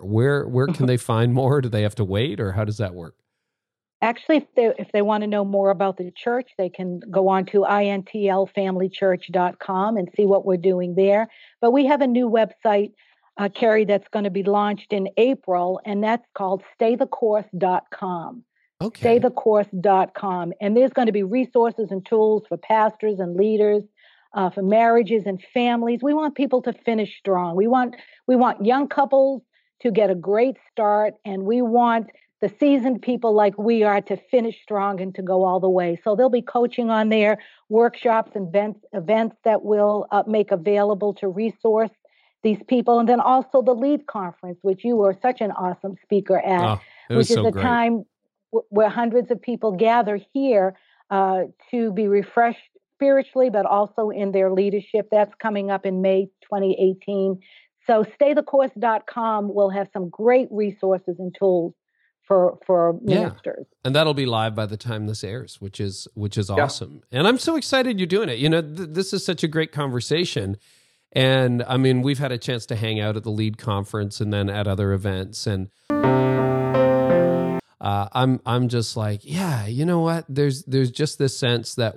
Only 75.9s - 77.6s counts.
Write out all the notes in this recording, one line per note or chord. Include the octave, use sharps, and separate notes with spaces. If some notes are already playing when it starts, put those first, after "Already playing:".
Already playing: D4
C3
C3
C4
F3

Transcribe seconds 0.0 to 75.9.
Where where can they find more? Do they have to wait, or how does that work? Actually, if they if they want to know more about the church, they can go on to intlfamilychurch.com and see what we're doing there. But we have a new website, uh, Carey, that's going to be launched in April, and that's called staythecourse.com. Okay. staythecourse.com. And there's going to be resources and tools for pastors and leaders, uh, for marriages and families. We want people to finish strong. We want we want young couples to get a great start, and we want the seasoned people like we are to finish strong and to go all the way. So there'll be coaching on there, workshops and events events that will uh, make available to resource these people, and then also the lead conference, which you were such an awesome speaker at oh, which is so a great. time w- where hundreds of people gather here uh, to be refreshed spiritually, but also in their leadership. That's coming up in May 2018. So staythecourse.com will have some great resources and tools for for ministers. Yeah. ministers. and that'll be live by the time this airs which is which is awesome and i'm so excited you're doing it you know th- this is such a great conversation and i mean we've had a chance to hang out at the lead conference and then at other events and